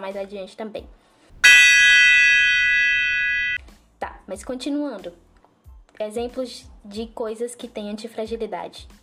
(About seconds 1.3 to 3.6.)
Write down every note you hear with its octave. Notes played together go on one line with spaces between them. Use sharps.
F#6 G#6 B6 D#7 E7 G7